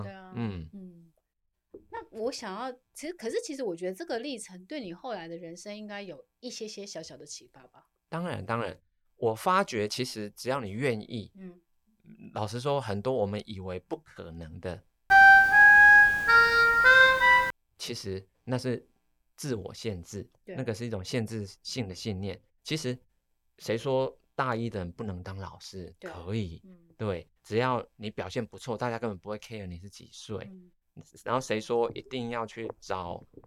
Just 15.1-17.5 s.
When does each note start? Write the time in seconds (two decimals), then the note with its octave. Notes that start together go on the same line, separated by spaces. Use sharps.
15.11 G5
15.53 G#5
16.28 A#4
16.85 C5
17.21 B5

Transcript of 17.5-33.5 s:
其实那是自我限制，对那个是一种限制性的信念。其实谁说大一的人不能当老师？可以，嗯对，只要你表现不错，大家根本不会 care 你是几岁。嗯然后谁说一定要去找